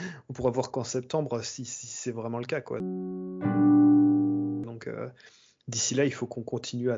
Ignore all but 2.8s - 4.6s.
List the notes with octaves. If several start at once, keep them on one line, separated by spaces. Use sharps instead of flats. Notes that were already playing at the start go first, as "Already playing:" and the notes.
Already playing: F#3 C#4 F#4
A#2 G3 B3 D4 F#4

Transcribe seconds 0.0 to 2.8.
on pourra voir qu'en septembre si, si c'est vraiment le cas, quoi.